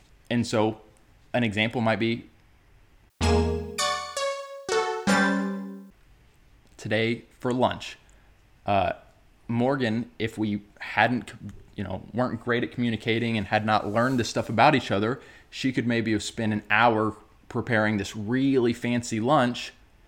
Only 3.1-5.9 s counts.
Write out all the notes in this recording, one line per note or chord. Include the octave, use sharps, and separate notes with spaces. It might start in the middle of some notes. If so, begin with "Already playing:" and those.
E2 G#3 A#3 G#5 E7
D5 F#5 C#6 A6 C#7 D7
C#5
F#4 A4
G3 C#4 G4 B4 C5 A6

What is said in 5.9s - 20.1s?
today for lunch. Uh, Morgan, if we hadn't, you know, weren't great at communicating and had not learned this stuff about each other, she could maybe have spent an hour preparing this really fancy lunch